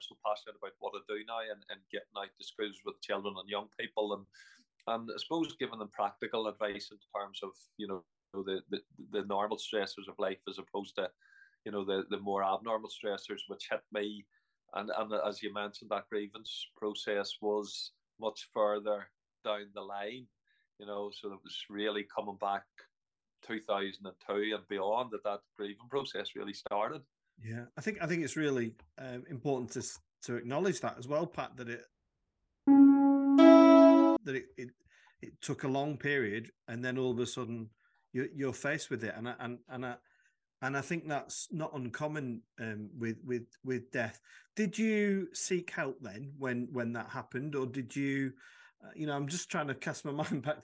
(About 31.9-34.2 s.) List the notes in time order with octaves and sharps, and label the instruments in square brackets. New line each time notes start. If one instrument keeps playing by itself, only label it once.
[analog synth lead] C#4
[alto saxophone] E4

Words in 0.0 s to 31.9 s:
so passionate about what I do now and, and getting out to schools with children and young people and and I suppose giving them practical advice in terms of you know the the, the normal stressors of life as opposed to you know the the more abnormal stressors which hit me. And and as you mentioned that grievance process was much further down the line you know so it was really coming back 2002 and beyond that that grieving process really started. Yeah i think i think it's really um, important to to acknowledge that as well pat that it